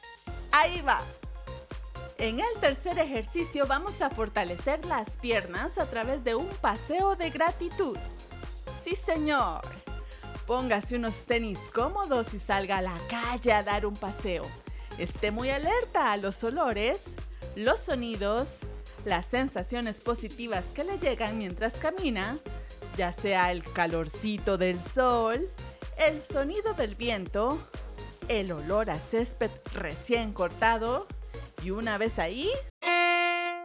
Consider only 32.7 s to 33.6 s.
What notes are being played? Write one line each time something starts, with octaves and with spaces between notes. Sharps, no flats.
F4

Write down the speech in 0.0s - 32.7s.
Ahí va. En el tercer ejercicio vamos a fortalecer las piernas a través de un paseo de gratitud. Sí, señor. Póngase unos tenis cómodos y salga a la calle a dar un paseo. Esté muy alerta a los olores, los sonidos, las sensaciones positivas que le llegan mientras camina, ya sea el calorcito del sol, el sonido del viento, el olor a césped recién cortado y una vez ahí,